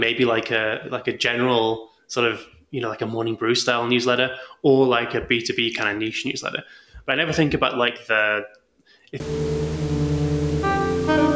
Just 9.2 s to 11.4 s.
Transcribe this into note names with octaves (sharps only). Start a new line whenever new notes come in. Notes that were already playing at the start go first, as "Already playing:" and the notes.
Already playing: D#2 D3
D#2 D3
F2 D3 G4
D#4
D4